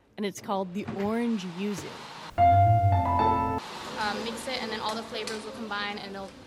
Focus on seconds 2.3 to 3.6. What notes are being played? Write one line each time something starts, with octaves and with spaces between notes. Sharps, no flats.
F2 F5
G2
A2
G2
F2 A5
B5
A4 A5